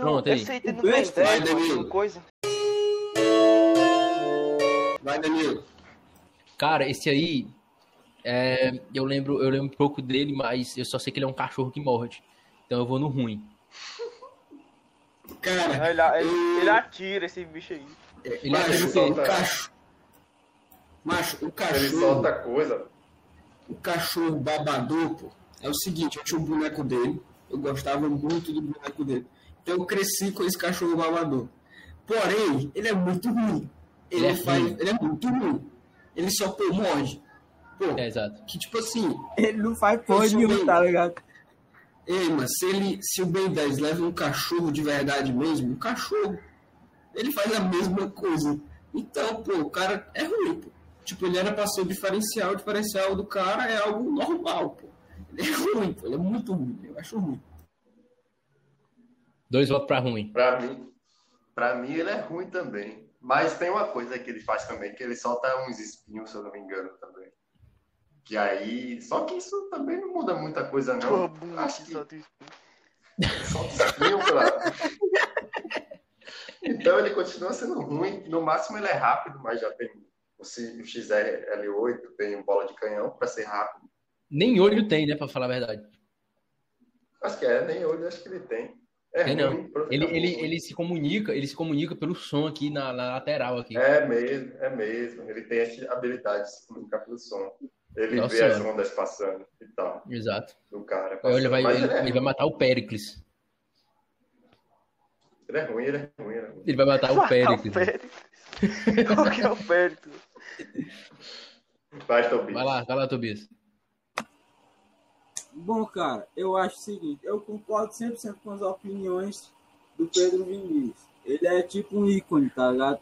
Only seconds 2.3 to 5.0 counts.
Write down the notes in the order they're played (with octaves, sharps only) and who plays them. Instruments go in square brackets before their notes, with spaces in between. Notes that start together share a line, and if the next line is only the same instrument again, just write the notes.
[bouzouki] G#4
[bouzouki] A3 C#5 [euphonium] E4
[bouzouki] F4 C5
[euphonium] D3
[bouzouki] A#4 C#5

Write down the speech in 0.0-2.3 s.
Pronto, aí. Esse aí tem no O Ben besta, 10, vai, coisa.